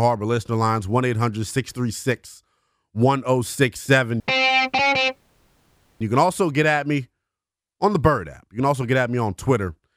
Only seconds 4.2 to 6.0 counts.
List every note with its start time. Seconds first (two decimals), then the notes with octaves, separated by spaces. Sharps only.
4.29 C4
4.74 C4
4.79 C#4
4.95 C4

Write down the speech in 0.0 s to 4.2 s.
Harbor listener lines 1 800 636 1067.